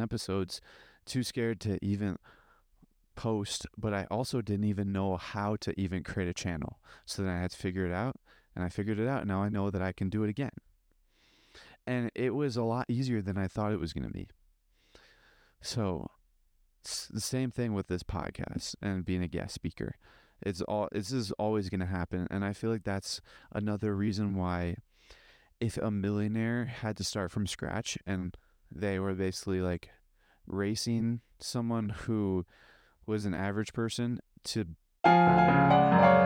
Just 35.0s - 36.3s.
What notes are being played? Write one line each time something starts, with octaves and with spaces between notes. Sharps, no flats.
F3 F5 G#5
D2
F5 G#5
C#3
G#3 D5 F#5
F#2
D5
C#5 F5